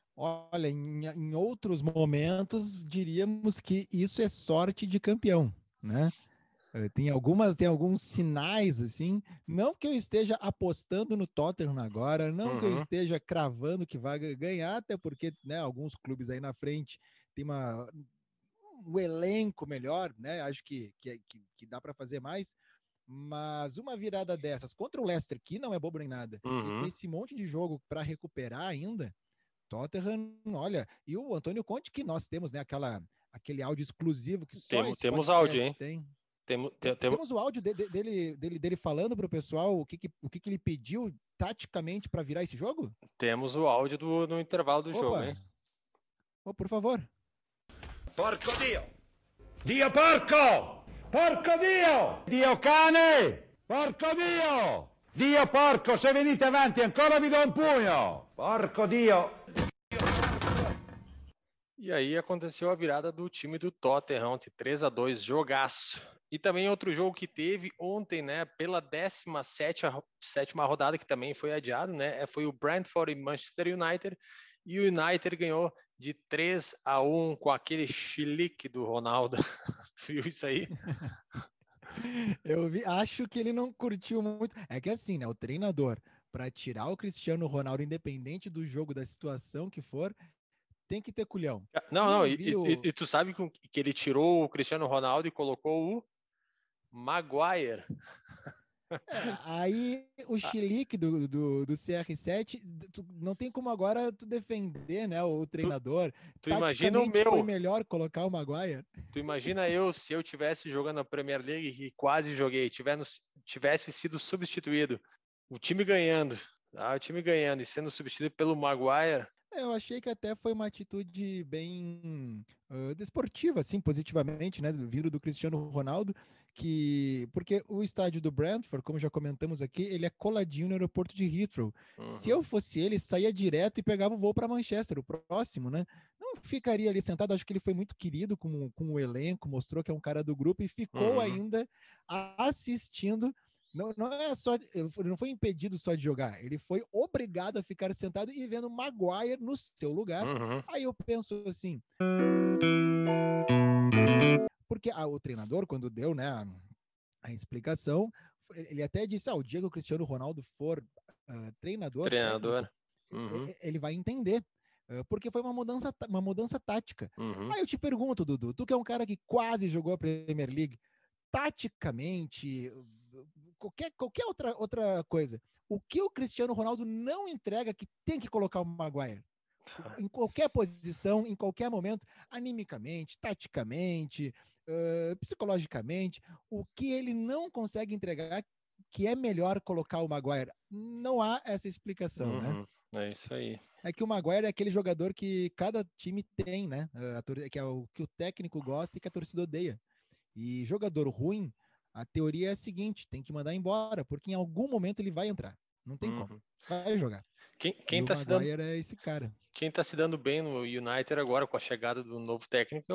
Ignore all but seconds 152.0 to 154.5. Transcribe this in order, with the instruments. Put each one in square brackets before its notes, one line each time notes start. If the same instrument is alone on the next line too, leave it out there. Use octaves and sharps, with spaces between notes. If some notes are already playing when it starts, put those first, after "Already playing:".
Already playing: [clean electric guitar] F#3
[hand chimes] C4 E4 B4
[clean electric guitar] E3
[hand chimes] F#4 B4 E5 A5
[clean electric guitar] B2
[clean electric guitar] A2 [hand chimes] A3 C4 F#4 A4 E5
[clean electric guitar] B2
D3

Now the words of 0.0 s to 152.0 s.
Olha, em, em outros momentos diríamos que isso é sorte de campeão, né? Eh, tem algumas, tem alguns sinais assim, não que eu esteja apostando no Tottenham agora, não uhum. que eu uhum. esteja cravando que vai ganhar, até porque, né, alguns clubes aí na frente tem uma o elenco melhor, né? Acho que, que, que dá para fazer mais. Mas uma virada dessas contra o Leicester, que não é bobo nem nada, uhum. e esse monte de jogo para recuperar ainda, Tottenham, olha, e o Antônio Conte, que nós temos, né? Aquela, aquele áudio exclusivo que só temos, temos áudio, hein? Tem. Temos, tem, temos o áudio de, de, dele, dele, dele falando para o pessoal o que, que, o que, que ele pediu taticamente para virar esse jogo? Temos o áudio do, no intervalo do Opa. jogo, hein? Oh, por favor. Porco Dio! Dio porco! Porco Dio! Dio cane! Porco Dio! Dio porco, se venite avanti ancora vi do um punho! Porco Dio! E aí aconteceu a virada do time do Tottenham, 3 a 2 jogaço. E também outro jogo que teve ontem, né, pela 17 sétima rodada, que também foi adiado, né, é, foi o Brentford e Manchester United, e o United ganhou de 3 a 1 com aquele chilique do Ronaldo. Viu isso aí? Eu vi, acho que ele não curtiu muito. É que assim, né, o treinador para tirar o Cristiano Ronaldo independente do jogo, da situação que for, tem que ter culhão. Não, não, e, e, e, tu sabe que ele tirou o Cristiano Ronaldo e colocou o Maguire. É, aí o chilique do, do, do, CR7, tu, não tem como agora tu defender, né, o treinador. Tu, tu imagina o meu. Foi melhor colocar o Maguire. Tu imagina eu se eu tivesse jogando a Premier League e quase joguei, tivesse, tivesse sido substituído, o time ganhando, tá? o time ganhando e sendo substituído pelo Maguire, eu achei que até foi uma atitude bem uh, desportiva, assim, positivamente, né, vindo do Cristiano Ronaldo, que porque o estádio do Brentford, como já comentamos aqui, ele é coladinho no aeroporto de Heathrow. Uhum. Se eu fosse ele, saía direto e pegava o voo para Manchester, o próximo, né? Não ficaria ali sentado. Acho que ele foi muito querido com, com o elenco, mostrou que é um cara do grupo e ficou uhum. ainda assistindo não, não é só, ele não foi impedido só de jogar, ele foi obrigado a ficar sentado e vendo Maguire no seu lugar. Uhum. Aí eu penso assim,